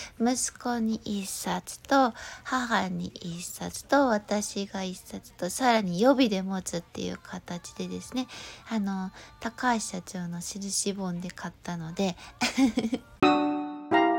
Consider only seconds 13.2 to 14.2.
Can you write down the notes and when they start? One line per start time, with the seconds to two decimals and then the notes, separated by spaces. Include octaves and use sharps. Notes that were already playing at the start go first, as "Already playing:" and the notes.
13.23 D4 F#4 D#6 E6
13.91 E4 G4 F5 A#5